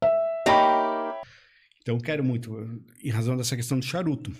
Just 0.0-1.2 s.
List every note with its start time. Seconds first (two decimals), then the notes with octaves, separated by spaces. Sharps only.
0.02 E5
0.46 A#3 D#4 G4 C#5 G5 B5